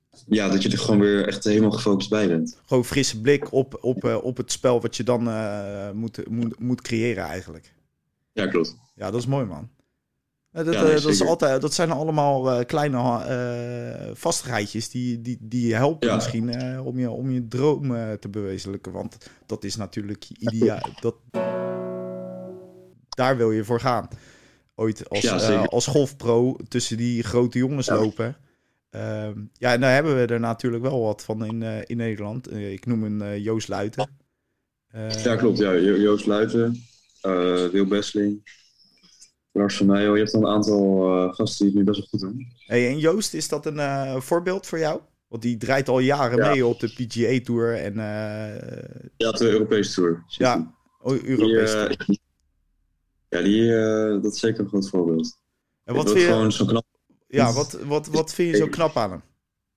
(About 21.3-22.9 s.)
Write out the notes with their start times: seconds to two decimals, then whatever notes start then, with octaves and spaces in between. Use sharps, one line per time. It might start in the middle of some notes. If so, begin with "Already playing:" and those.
21.34 B2 F#3 E4 A#4 C#5 A5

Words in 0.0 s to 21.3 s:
ja, dat je er gewoon weer echt helemaal gefocust bij bent. Gewoon frisse blik op, op, uh, op het spel wat je dan uh, moet, moet, moet creëren eigenlijk. Ja, klopt. Ja, dat is mooi man. Dat, Ja, ja, nee, dat, is altijd, dat zijn allemaal kleine uh, vastigheidjes die, die, die helpen Ja. misschien uh, om, je, om je droom uh, te bewezenlijken. Want dat is natuurlijk ideaal. Dat,